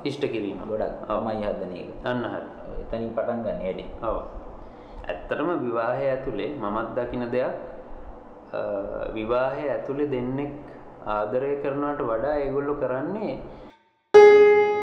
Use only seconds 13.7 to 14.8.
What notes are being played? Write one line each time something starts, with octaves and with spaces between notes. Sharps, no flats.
G#4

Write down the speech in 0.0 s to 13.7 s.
ඉෂ්ට කිරීම. ගොඩක්. තමයි හදන එක. අන්න හරි. එතනින් පටන් ගන්න වැඩි. ඔව්. ඇත්තටම විවාහය ඇතුලේ මමත් දකින දෙයක් විවාහය ඇතුලේ දෙන්නෙක් ආදරය කරනවට වඩා ඒගොල්ලෝ කරන්නේ